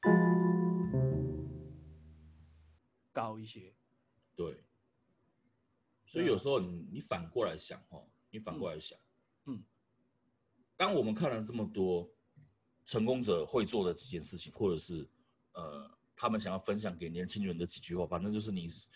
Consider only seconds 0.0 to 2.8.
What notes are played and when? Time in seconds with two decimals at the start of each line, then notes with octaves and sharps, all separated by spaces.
0.03 F3 G#3 F4 F#4 B5 A6
0.90 D2 C3
1.11 D#2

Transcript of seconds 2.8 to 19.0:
高一些。对。所以有时候你你反过来想哦，你反过来想。嗯当我们看了这么多成功者会做的几件事情，或者是呃，他们想要分享给年轻人的几句话，反正就是你